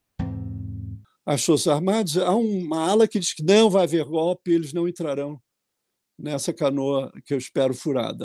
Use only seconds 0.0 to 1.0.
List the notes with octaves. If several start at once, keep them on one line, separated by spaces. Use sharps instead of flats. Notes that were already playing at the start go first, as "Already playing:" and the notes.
E2 G#2 C3 C4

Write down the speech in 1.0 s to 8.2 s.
as Forças Armadas, há uma ala que diz que não vai haver golpe, eles não entrarão nessa canoa que eu espero furada.